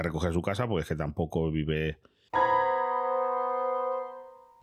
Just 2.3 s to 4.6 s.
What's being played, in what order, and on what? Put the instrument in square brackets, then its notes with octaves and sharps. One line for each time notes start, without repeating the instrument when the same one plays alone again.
[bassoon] B3 [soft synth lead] C5 [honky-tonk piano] A#5 B5 G#6